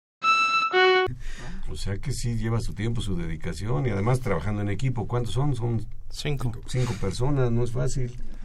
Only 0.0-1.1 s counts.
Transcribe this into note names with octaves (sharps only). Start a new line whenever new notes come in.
E6
F#4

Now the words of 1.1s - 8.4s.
O sea que sí lleva su tiempo, su dedicación y además trabajando en equipo. ¿Cuántos son? Son Cinco. cinco personas, no es fácil